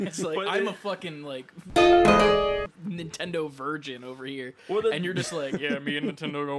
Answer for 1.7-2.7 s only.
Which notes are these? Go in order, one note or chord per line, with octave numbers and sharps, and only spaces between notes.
F4 A4 D#5
F5
E2 G#3 C5 D#5
G#4 D5 D#5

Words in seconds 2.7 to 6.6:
Nintendo virgin over here, Well, the- and you're just like, yeah, me and Nintendo go